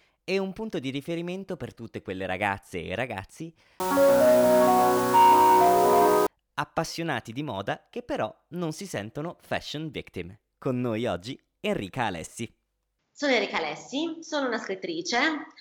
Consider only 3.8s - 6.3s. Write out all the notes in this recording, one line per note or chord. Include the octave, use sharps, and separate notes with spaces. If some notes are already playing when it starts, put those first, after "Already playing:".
Already playing: F#3
C#4
C#5
B2
D#5
B2
F#3 D#5
C#4
F#5
B2
B2
B3 A#5
D#4
A#5
F#3
F5
G#4
B3 D#5
F5
D#4 D#5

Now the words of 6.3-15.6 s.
appassionati di moda che però non si sentono fashion victim. Con noi oggi Enrica Alessi. Sono Enrica Alessi, sono una scrittrice,